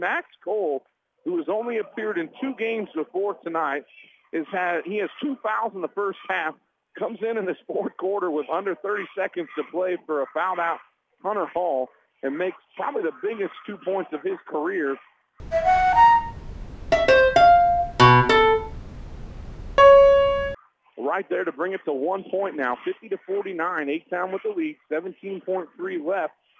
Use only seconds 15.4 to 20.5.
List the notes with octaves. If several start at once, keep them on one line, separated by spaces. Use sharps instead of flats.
E5
F#5
A#5
E5
C5
F5
B2
A4
C#5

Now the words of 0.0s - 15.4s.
Max Cole, who has only appeared in two games before tonight, is had he has two fouls in the first half. Comes in in this fourth quarter with under 30 seconds to play for a fouled out Hunter Hall and makes probably the biggest two points of his career